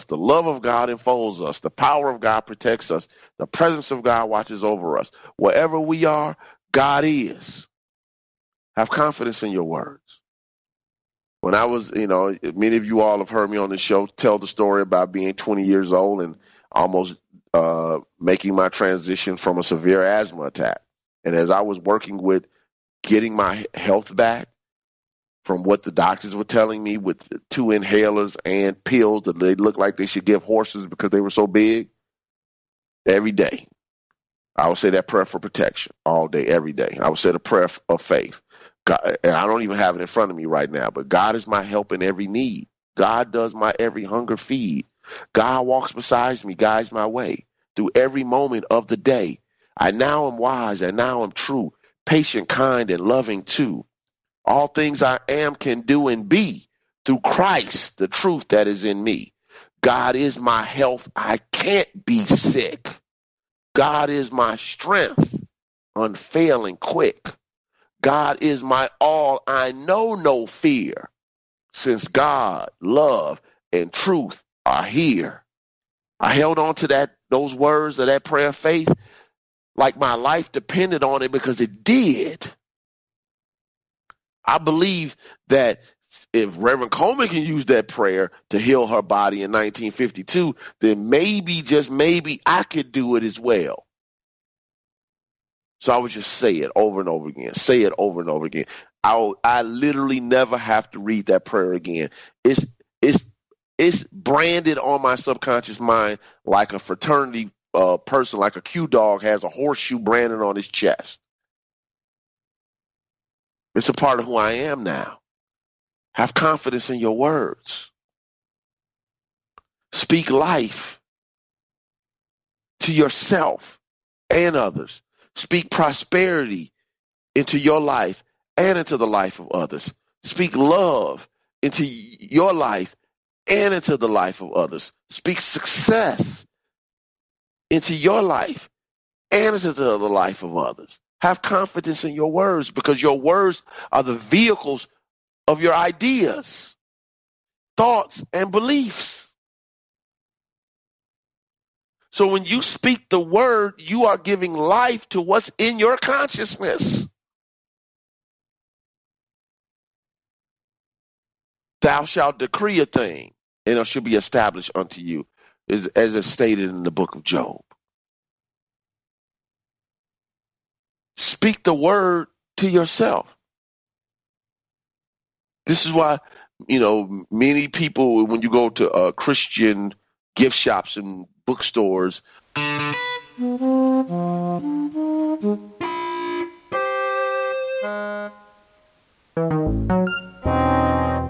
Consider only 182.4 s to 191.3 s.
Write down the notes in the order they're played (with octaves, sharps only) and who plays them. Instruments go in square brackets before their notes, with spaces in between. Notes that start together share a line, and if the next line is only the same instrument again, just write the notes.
[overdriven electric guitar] D3
D3
B4
[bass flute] B3
C4
F3
D4
D#4
G#3
[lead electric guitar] F4 B5
[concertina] G4 [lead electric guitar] C5
[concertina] G#3
[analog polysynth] E3
D#3
A1
F#3
F6
[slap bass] E2 B2 [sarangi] C4 [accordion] C#4 D#4 D#5